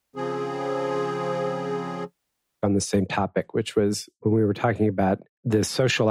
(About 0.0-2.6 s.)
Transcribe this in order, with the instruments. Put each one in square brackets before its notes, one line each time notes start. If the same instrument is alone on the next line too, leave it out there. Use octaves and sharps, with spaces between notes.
[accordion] C#3 F3 C4 G#4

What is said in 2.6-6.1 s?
on the same topic, which was when we were talking about the social